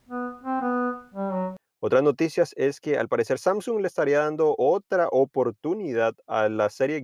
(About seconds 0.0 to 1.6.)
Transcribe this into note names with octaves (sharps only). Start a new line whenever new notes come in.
B3
C4
B3
G3
F#3